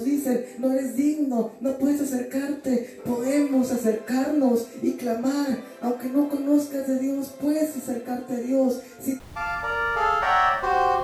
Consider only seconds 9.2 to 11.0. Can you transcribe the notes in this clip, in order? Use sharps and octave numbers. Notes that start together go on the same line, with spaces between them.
F5 A5 D6
A#4 D5
G#4 A4 F5
C#5 D5 E5 F#5 G5 A#5
F#4 G4 C5